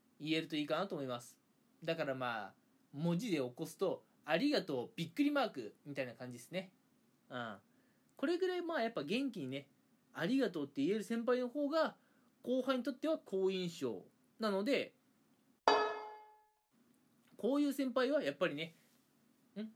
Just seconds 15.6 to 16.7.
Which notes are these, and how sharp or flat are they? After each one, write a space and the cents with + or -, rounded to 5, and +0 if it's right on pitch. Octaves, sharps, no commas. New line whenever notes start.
G#4 +45